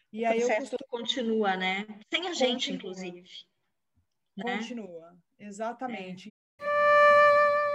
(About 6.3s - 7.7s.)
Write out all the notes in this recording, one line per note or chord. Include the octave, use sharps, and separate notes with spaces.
D5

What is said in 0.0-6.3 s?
E o aí processo costumo... continua, né? Sem a gente, continua. inclusive. Né? Continua, exatamente.